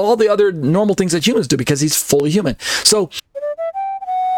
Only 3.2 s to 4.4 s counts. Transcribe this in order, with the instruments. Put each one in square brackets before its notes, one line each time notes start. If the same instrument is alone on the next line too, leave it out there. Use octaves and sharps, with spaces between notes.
[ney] C#5
D5
E5
G5
G5
F#5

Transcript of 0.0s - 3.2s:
all the other normal things that humans do because he's fully human. So